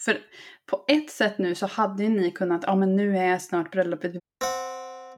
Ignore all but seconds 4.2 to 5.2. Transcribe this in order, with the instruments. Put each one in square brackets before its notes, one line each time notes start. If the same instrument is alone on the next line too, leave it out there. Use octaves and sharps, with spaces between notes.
[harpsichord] C4 F#5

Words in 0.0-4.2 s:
För på ett sätt nu så hade ni kunnat, ja men nu är snart bröllopet, vi